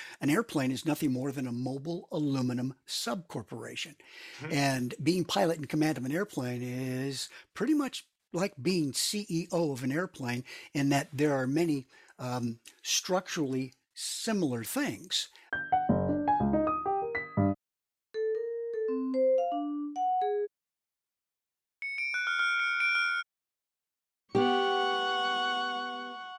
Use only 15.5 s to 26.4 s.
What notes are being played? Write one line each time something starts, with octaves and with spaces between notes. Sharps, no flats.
G6
F#5
F#1
D4
G#5
C#2
D#4
D#6
G4
A#4
B6
G2
A4
A#4
A4
C4
C5
F5
D4
F#5
G#4
C#7
D7
F#6
F6
F6
C#7
D7
F6
B3 G4 F#5 C#6